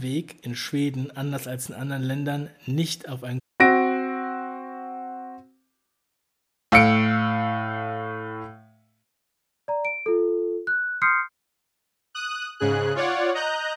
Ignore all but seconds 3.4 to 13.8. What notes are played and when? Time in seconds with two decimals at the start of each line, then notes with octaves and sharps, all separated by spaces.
3.60 C4 F#4 A#6 D7
6.72 A2 F5 E6 C#7 D7
9.68 D5 A#5
9.85 D7
10.06 F4 A4
10.67 F#6
11.02 C6 D#6 F6 G6 C7 C#7
12.14 D#6 F#6
12.60 G#2 C#3 G#4 F#6
12.95 F4 C#5 D5 F#5
13.34 D#5 A#5 F#6 G6